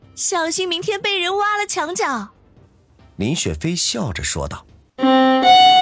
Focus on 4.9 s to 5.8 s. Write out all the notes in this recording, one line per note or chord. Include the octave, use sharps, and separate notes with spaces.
C4
F#5